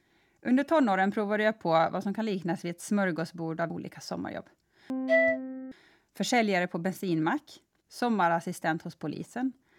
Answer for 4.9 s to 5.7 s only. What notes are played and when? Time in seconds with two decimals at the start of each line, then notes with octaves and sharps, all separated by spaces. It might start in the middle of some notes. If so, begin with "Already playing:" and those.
Already playing: C4
5.08 E5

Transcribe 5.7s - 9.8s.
Försäljare på bensinmack, sommarassistent hos polisen,